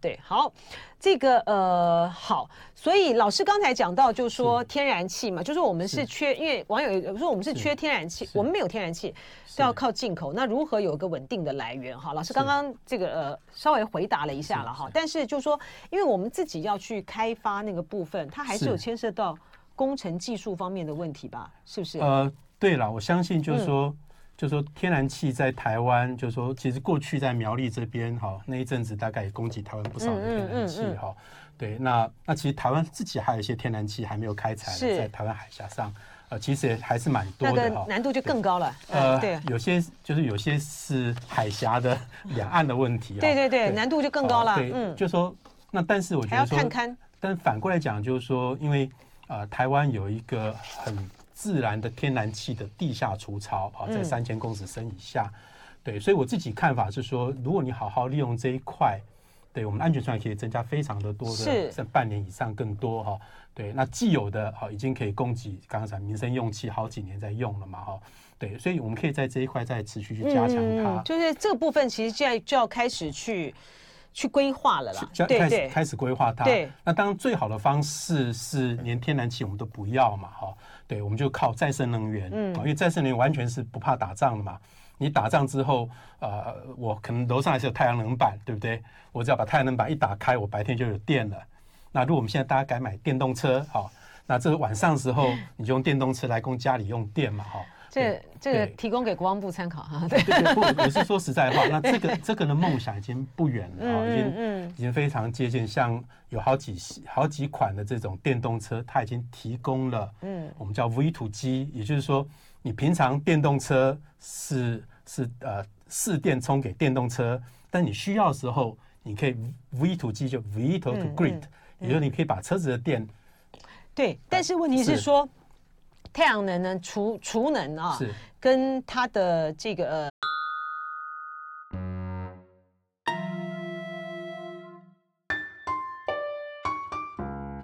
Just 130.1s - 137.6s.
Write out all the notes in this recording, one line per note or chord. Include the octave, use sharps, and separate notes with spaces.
D#6 F6 F#6
F#2
E3 F#3 F4 E5 A#5
A6
C6
D5
C#6
D6
C#2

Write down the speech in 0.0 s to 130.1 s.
对，好，这个呃，好，所以老师刚才讲到，就说天然气嘛，就是我们是缺，是因为网友有说我们是缺天然气，我们没有天然气。都要靠进口，那如何有一个稳定的来源？哈，老师刚刚这个呃稍微回答了一下了哈，但是就是说，因为我们自己要去开发那个部分，它还是有牵涉到工程技术方面的问题吧？是不是？呃，对了，我相信就是说，嗯、就是说天然气在台湾，就是说其实过去在苗栗这边哈那一阵子，大概也供给台湾不少的天然气哈。对，那那其实台湾自己还有一些天然气还没有开采，在台湾海峡上。其实也还是蛮多的，难度就更高了。呃，对，有些就是有些是海峡的两岸的问题。对对对，难度就更高了。嗯，就说那，但是我觉得说，但反过来讲，就是说，因为呃，台湾有一个很自然的天然气的地下储槽啊，在三千公尺深以下。对，所以我自己看法是说，如果你好好利用这一块对我们的安全船可以增加非常的多的，是在半年以上更多哈。对，那既有的哈已经可以供给刚才民生用气好几年在用了嘛哈。对，所以我们可以在这一块再持续去加强它。嗯，就是这个部分其实现在就要开始去去规划了啦。对，开始开始规划它。对，那当然最好的方式是连天然气我们都不要嘛哈。对，我们就靠再生能源。嗯，因为再生能源完全是不怕打仗的嘛。你打仗之后，呃，我可能楼上还是有太阳能板，对不对？我只要把太阳能板一打开，我白天就有电了。那如果我们现在大家改买电动车，好，那这个晚上时候你就用电动车来供家里用电嘛，哈。这这个提供给国防部参考哈。对对，不，我是说实在话，那这个这个的梦想已经不远了啊，已经已经非常接近。像有好几 好几款的这种电动车，它已经提供了，嗯，我们叫 V to G，也就是说。你平常电动车是是呃市电充给电动车，但你需要的时候，你可以 V to G 就 V to Grid，也就是你可以把车子的电。对，但是问题是说，太阳能呢，储储能啊。跟它的这个